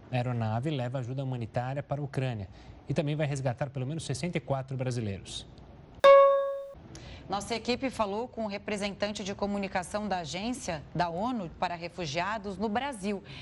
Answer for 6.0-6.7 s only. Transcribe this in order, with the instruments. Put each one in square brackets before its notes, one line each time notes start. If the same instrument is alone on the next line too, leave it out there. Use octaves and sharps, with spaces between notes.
[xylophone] C#5 C#6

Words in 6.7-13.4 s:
Nossa equipe falou com o representante de comunicação da agência da ONU para refugiados no Brasil.